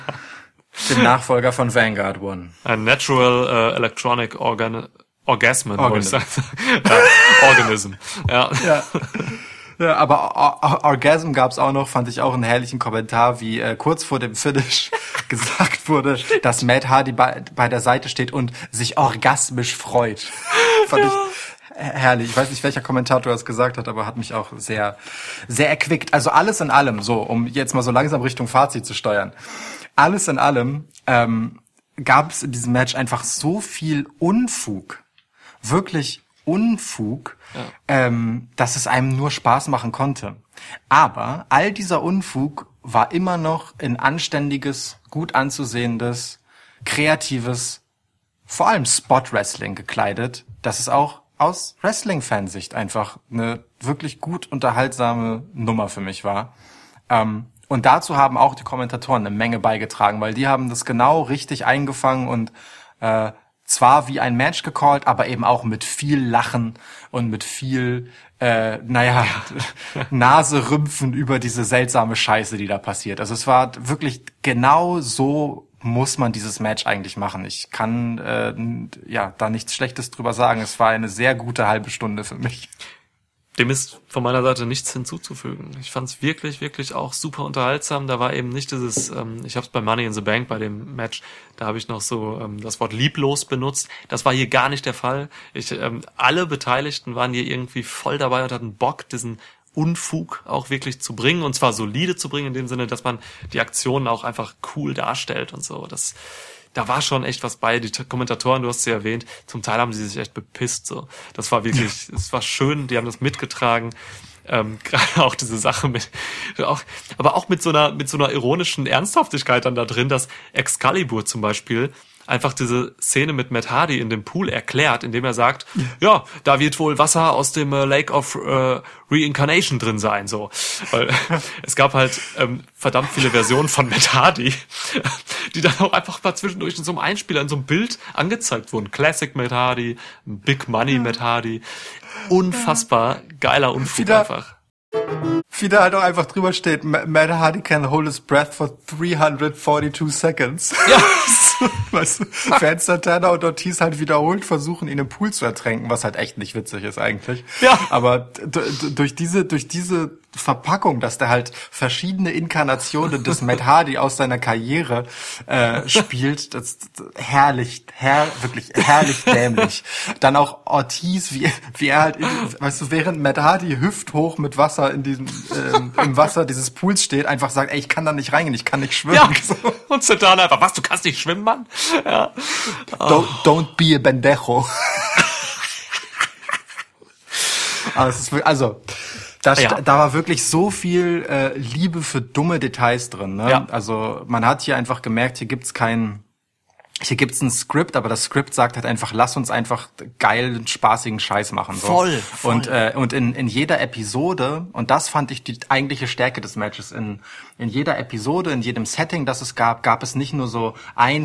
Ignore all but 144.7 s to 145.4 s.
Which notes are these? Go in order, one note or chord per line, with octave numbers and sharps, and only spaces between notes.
E3 A4
D#3 G#4
C#3 E4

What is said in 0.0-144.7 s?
Dem Nachfolger von Vanguard One. Ein Natural äh, Electronic Organ Orgasm, wollte ich Organism. sagen. ja, Organism. Ja. Ja. Ja, aber Or- Or- Orgasm gab's auch noch, fand ich auch einen herrlichen Kommentar, wie äh, kurz vor dem Finish gesagt wurde, dass Matt Hardy bei, bei der Seite steht und sich orgasmisch freut. fand ich herrlich. Ich weiß nicht, welcher Kommentator das gesagt hat, aber hat mich auch sehr, sehr erquickt. Also alles in allem, so, um jetzt mal so langsam Richtung Fazit zu steuern. Alles in allem ähm, gab es in diesem Match einfach so viel Unfug wirklich Unfug, ähm, dass es einem nur Spaß machen konnte. Aber all dieser Unfug war immer noch in anständiges, gut anzusehendes, kreatives, vor allem Spot-Wrestling gekleidet, dass es auch aus Wrestling-Fansicht einfach eine wirklich gut unterhaltsame Nummer für mich war. Ähm, und dazu haben auch die Kommentatoren eine Menge beigetragen, weil die haben das genau richtig eingefangen und äh, zwar wie ein Match gecallt, aber eben auch mit viel Lachen und mit viel, äh, naja, Naserümpfen über diese seltsame Scheiße, die da passiert. Also es war wirklich genau so muss man dieses Match eigentlich machen. Ich kann äh, ja da nichts Schlechtes drüber sagen. Es war eine sehr gute halbe Stunde für mich. Dem ist von meiner Seite nichts hinzuzufügen. Ich fand es wirklich, wirklich auch super unterhaltsam. Da war eben nicht dieses, ähm, ich habe es bei Money in the Bank bei dem Match, da habe ich noch so ähm, das Wort lieblos benutzt. Das war hier gar nicht der Fall. Ich, ähm, alle Beteiligten waren hier irgendwie voll dabei und hatten Bock, diesen Unfug auch wirklich zu bringen und zwar solide zu bringen in dem Sinne, dass man die Aktionen auch einfach cool darstellt und so. Das da war schon echt was bei. Die Kommentatoren, du hast sie erwähnt, zum Teil haben sie sich echt bepisst. So, das war wirklich, es war schön. Die haben das mitgetragen. Ähm, Gerade auch diese Sache mit, auch, aber auch mit so einer mit so einer ironischen Ernsthaftigkeit dann da drin, dass Excalibur zum Beispiel einfach diese Szene mit Matt Hardy in dem Pool erklärt, indem er sagt, ja, da wird wohl Wasser aus dem äh, Lake of äh, Reincarnation drin sein, so. Weil es gab halt ähm, verdammt viele Versionen von Matt Hardy, die dann auch einfach mal zwischendurch in so einem Einspieler, in so einem Bild angezeigt wurden. Classic Matt Hardy, Big Money Matt Hardy. Unfassbar geiler Unfug Wieder, einfach.